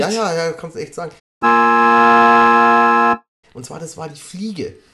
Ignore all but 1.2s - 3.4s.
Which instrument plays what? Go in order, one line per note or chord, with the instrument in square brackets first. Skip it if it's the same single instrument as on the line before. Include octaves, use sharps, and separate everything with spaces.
[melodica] A#3 F4 G#5 E6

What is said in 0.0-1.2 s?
ja, ja, ja, kannst du echt sagen.